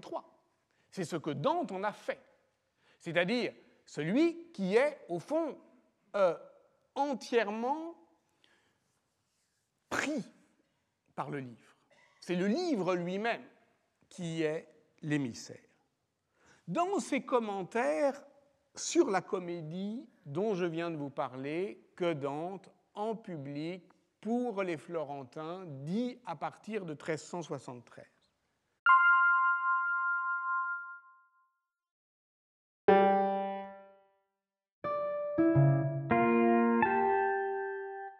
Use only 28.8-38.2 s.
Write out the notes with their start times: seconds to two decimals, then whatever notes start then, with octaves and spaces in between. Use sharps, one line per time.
28.86 C6 F6
32.88 G3
34.84 D5
35.38 E4
35.55 C#3
36.11 A#3 F4
36.82 G4 A5